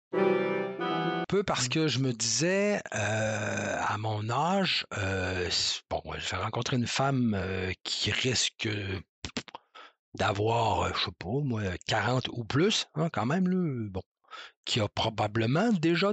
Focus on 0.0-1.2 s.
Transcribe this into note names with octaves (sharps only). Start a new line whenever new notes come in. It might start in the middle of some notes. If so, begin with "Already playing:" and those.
C3 E3 F#3 G3
F3 G3 B3 E4
E3
F3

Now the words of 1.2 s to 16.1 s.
peu parce que je me disais, à mon âge, bon, je vais rencontrer une femme qui risque d'avoir, je sais pas, moi, 40 ou plus, hein, quand même, là, bon, qui a probablement déjà